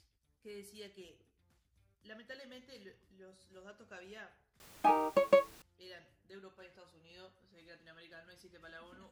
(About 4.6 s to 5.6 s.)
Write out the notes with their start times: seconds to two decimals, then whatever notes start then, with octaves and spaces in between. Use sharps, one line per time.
4.84 D#4 G4 A#4 G#5
5.17 C#5
5.33 C#5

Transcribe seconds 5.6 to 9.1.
eran de Europa y Estados Unidos, o sea que Latinoamérica no existe para la ONU,